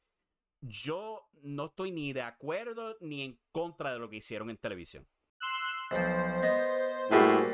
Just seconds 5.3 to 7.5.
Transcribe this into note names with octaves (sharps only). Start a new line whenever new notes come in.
C6 E6 F#6
B1 F3 C5
B3 D#5
A2 G3 A#3 F#4 G#4 B4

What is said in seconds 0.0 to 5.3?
Yo no estoy ni de acuerdo ni en contra de lo que hicieron en televisión.